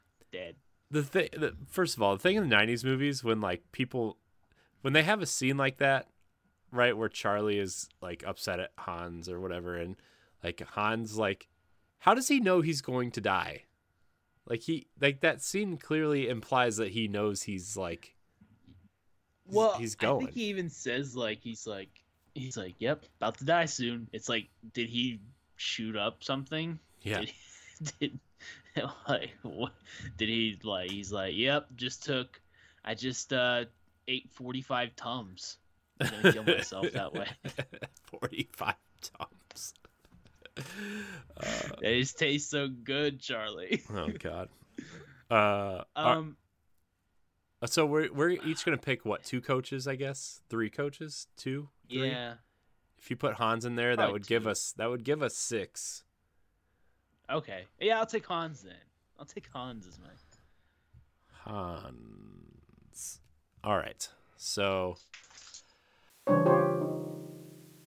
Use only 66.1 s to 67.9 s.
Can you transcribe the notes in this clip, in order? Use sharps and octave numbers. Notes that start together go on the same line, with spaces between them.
C#3 E3 G3 D4 C5 C#5
C#3 F4 G4 C5 C#5
D#4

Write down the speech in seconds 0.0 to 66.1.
dead. the thing. The, first of all, the thing in the '90s movies when like people, when they have a scene like that, right, where Charlie is like upset at Hans or whatever, and like Hans like, how does he know he's going to die? Like he like that scene clearly implies that he knows he's like he's- Well, he's I think he even says like he's like he's like, "Yep, about to die soon." It's like, did he shoot up something? yeah. Did, did like what? Did he like? He's like, "Yep, just took. I just uh ate forty five tums. I'm gonna kill myself that way. 45 times. Uh, It just tastes so good, Charlie." oh god. Uh, are- Um, so we're we're each gonna pick what two coaches, I guess, three coaches, two, three. yeah. If you put Hans in there, that Probably would give us that would give us six. Okay. Yeah, I'll take Hans then. I'll take Hans as my. Hans. All right. So,